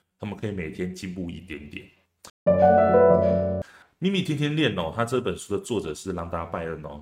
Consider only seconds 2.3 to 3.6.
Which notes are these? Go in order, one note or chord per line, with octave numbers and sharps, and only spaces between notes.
F#2 D5
F#5
A3
E5
F#3
B4
F#2 D5
F#2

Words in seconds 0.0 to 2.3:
他们可以每天进步一点点。